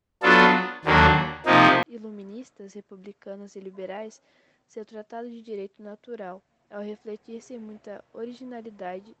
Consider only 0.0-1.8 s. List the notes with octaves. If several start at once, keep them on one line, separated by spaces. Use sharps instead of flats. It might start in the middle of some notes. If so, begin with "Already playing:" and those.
F#3 B3 D4 F4 A4
D#2 D3 F#3 A#3 D4
C3 F3 A#3 D#4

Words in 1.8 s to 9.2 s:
iluministas, republicanas e liberais, seu tratado de direito natural, ao refletir sem muita originalidade